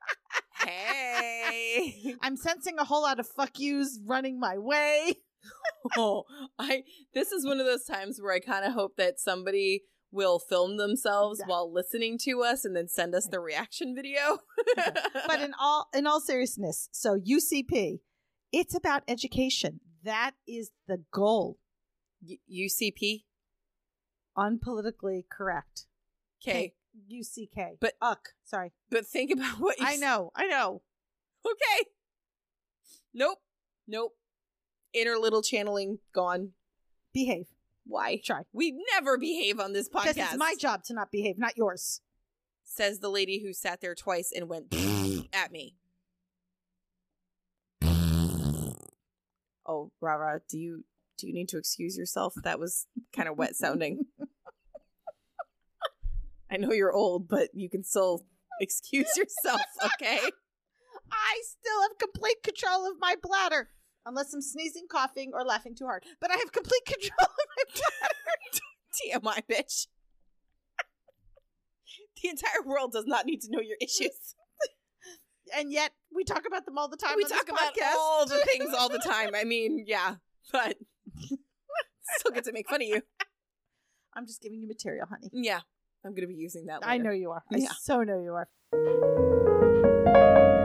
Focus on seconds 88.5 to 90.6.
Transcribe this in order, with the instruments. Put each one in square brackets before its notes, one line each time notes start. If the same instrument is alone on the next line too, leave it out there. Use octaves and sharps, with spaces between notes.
[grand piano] D#3 A#4
B4
D#3
C#5
F2 B4
A#4
F2
G#4
G#1 A#4
G#1 C#5
G#1 F5
C#5
D#5
F#2
C#5